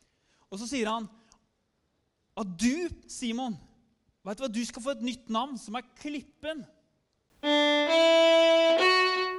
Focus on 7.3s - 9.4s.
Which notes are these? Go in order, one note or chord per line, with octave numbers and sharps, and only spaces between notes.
D4
E4
F#4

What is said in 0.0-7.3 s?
Og så sier han at du, Simon, vet du hva, du skal få et nytt navn, som er Klippen.